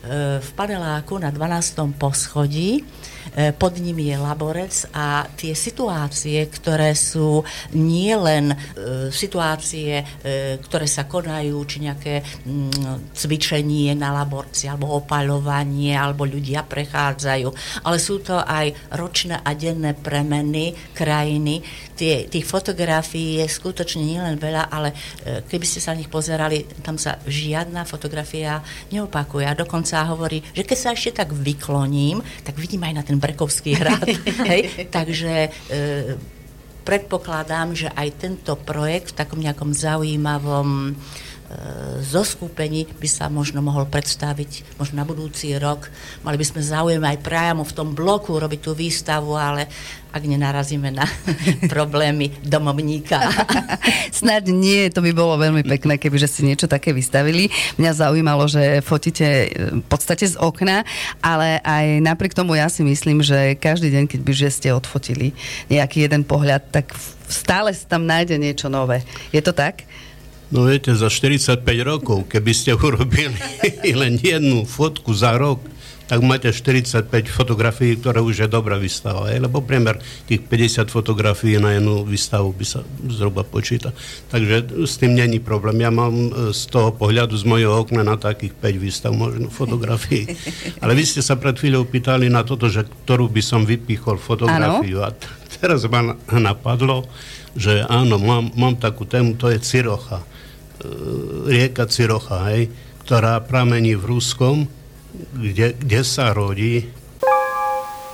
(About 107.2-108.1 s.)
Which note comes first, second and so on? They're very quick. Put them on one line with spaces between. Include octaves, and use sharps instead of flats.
C5 G#5 D6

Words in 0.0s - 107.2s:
v paneláku na 12. poschodí E, pod nimi je laborec a tie situácie, ktoré sú nie e, situácie, e, ktoré sa konajú, či nejaké mm, cvičenie na laborci, alebo opaľovanie, alebo ľudia prechádzajú, ale sú to aj ročné a denné premeny krajiny. Tie, tých fotografií je skutočne nielen veľa, ale keby ste sa na nich pozerali, tam sa žiadna fotografia neopakuje. A dokonca hovorí, že keď sa ešte tak vykloním, tak vidím aj na ten Brekovský hrad. Hej? Takže e, predpokladám, že aj tento projekt v takom nejakom zaujímavom e, zoskupení by sa možno mohol predstaviť možno na budúci rok. Mali by sme záujem aj priamo v tom bloku robiť tú výstavu, ale ak nenarazíme na problémy domovníka. Snad nie, to by bolo veľmi pekné, keby že si niečo také vystavili. Mňa zaujímalo, že fotíte e, v podstate z okna, ale aj napriek tomu ja si myslím, že každý deň, keď by že ste odfotili nejaký jeden pohľad, tak stále sa tam nájde niečo nové. Je to tak? No viete, za 45 rokov, keby ste urobili len jednu fotku za rok, tak máte 45 fotografií, ktoré už je dobrá výstava. Je? Lebo priemer tých 50 fotografií na jednu výstavu by sa zhruba počíta. Takže s tým není problém. Ja mám e, z toho pohľadu z mojho okna na takých 5 výstav možno fotografií. Ale vy ste sa pred chvíľou pýtali na toto, že ktorú by som vypichol fotografiu. Ano? A t- teraz ma napadlo, že áno, mám, mám takú tému, to je Cirocha. E, rieka Cirocha, hej, ktorá pramení v Ruskom, kde, kde sa rodí